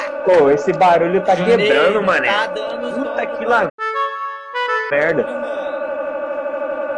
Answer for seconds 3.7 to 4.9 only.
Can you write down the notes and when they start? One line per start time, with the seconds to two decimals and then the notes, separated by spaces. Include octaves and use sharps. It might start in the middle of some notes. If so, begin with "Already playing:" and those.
3.79 A4
3.95 C#5
4.54 B4
4.68 A4